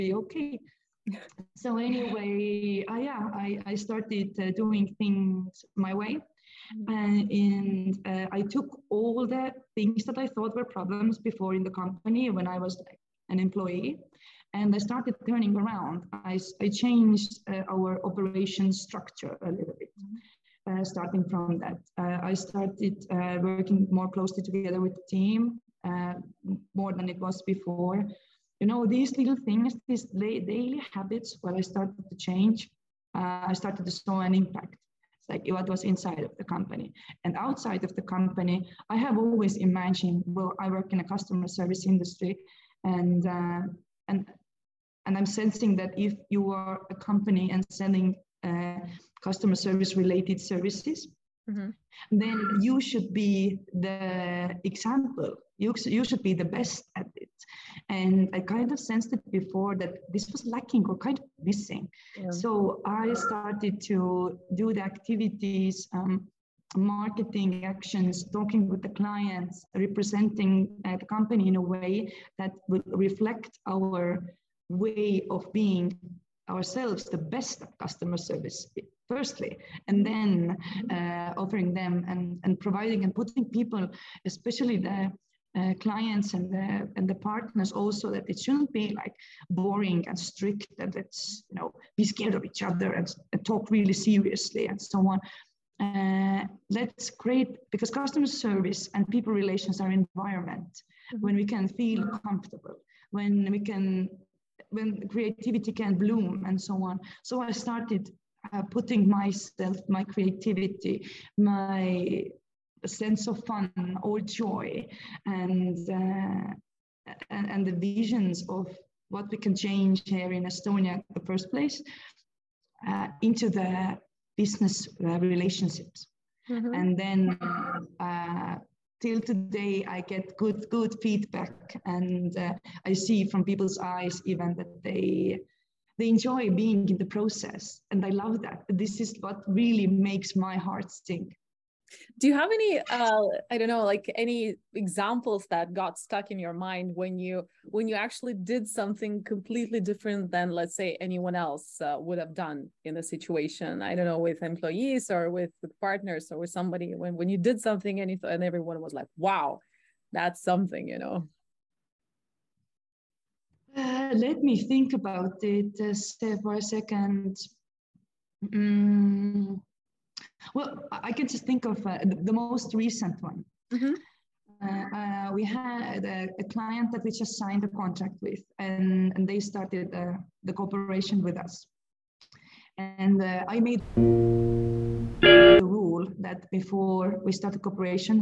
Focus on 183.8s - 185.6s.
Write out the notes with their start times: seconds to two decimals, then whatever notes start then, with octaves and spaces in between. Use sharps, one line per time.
183.97 A#2
185.23 F4 G#4 D5